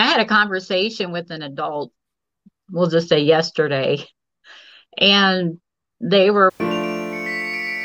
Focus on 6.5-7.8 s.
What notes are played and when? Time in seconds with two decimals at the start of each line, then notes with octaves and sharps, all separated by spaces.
6.60 F3 A3 D4 D7
6.71 F7
6.83 D7
7.13 C#7
7.26 B6
7.40 C#7
7.54 D7
7.67 D7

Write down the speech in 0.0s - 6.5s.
I had a conversation with an adult, we'll just say yesterday, and they were